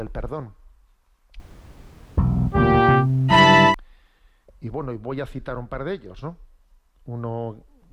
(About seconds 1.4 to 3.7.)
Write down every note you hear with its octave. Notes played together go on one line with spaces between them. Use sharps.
E1 B1 C3
E1 D2 A#2 B3 G4
C3
G2 C#3 F#3 E4 A5 B5